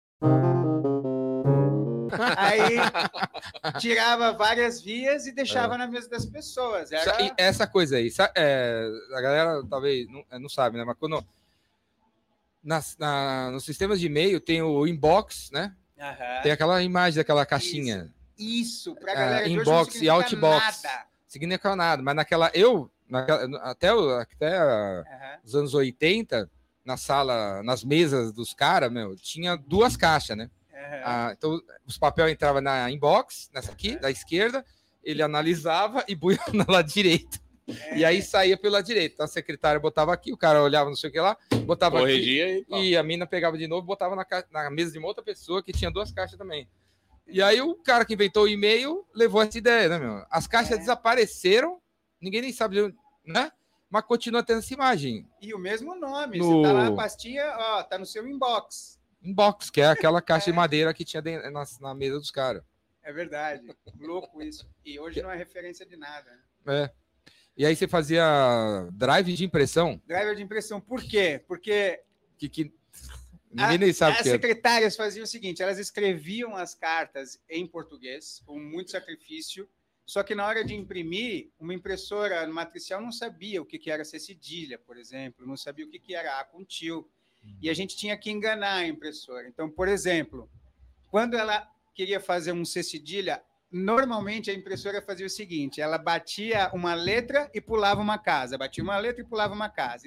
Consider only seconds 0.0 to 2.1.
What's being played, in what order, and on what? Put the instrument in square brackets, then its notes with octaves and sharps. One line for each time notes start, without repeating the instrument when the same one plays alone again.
[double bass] C3 [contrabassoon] D#3
[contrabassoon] F3
F3
D#3
C#3
C3
[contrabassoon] F2 [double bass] C#3
[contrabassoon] G2
G#2
A#2